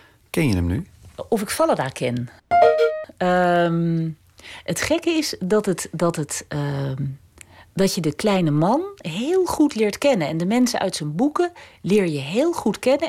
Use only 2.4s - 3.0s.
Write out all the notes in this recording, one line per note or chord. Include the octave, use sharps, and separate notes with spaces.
F5
A#4 D#5
A#4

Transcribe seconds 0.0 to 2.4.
Ken je hem nu? Of ik Vallada ken?